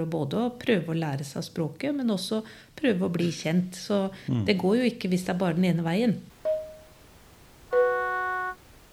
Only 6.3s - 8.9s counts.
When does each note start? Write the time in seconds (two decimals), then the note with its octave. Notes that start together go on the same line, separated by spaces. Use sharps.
6.45 D#5
7.73 F#4 B4